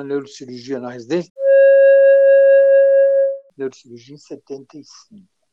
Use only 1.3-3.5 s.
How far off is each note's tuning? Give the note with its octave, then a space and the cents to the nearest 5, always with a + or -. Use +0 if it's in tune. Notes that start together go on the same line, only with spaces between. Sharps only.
C#5 -20